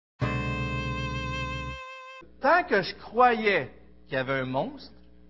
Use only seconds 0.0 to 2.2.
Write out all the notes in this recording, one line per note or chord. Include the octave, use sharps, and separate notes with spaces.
C2 B2 D3 F#3 G#3 C5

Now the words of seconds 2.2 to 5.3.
Tant que je croyais qu'il y avait un monstre,